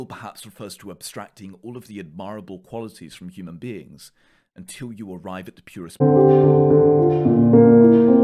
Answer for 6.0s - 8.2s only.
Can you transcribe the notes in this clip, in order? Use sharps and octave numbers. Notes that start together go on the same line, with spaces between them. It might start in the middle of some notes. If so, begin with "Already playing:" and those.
Already playing: D3 C4
G4
D3
D3
F4
A#2
A#3
E4
C4